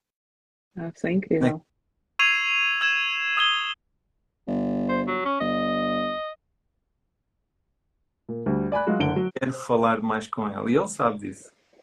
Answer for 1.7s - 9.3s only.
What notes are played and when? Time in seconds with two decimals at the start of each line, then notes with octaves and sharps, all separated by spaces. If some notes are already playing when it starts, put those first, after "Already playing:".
2.19 C#6 E6 G#6 C7 D#7 F7
2.81 E6 G#6 E7
3.37 D#6 E6 G#6 G7
4.47 G1
4.89 C5
5.07 F#3
5.25 C#4
5.40 G1 D#5
8.29 A#2
8.46 D2 G3
8.72 D5 G#5 B5 F#6
8.87 F#3 G#3 F4 F#4
8.99 F#1 D3 F#5 D7 G7
9.16 F#3